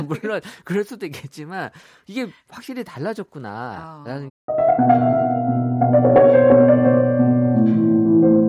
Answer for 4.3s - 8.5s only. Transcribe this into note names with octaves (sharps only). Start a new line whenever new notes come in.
D#5
E5
F5
B2 F#5
F5
E5
B2 E5
B2
B2 F5
D5
C#5
B2 C#5
C5
B2 C#5
D5
B2 C5
B2
A2
E3
A2
E3
A2 C5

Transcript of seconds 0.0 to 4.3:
물론 그럴 수도 있겠지만 이게 확실히 달라졌구나라는 아.